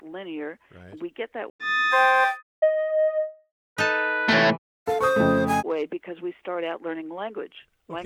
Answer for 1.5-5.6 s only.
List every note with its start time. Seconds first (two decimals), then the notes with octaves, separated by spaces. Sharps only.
1.63 D#6 A6
1.92 C5 G5
2.62 D#5
3.78 D#4 A4 B4 A5
4.29 A2 C3 E3 A3
4.87 A4 F5
5.01 C5 C#6 D#6
5.16 F2 C#3 A3
5.48 G#5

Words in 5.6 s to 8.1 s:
way because we start out learning language. Okay,